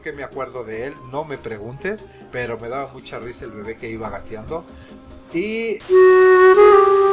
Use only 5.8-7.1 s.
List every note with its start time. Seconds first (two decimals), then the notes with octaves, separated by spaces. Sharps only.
5.90 F#4
6.56 G#4
6.73 G4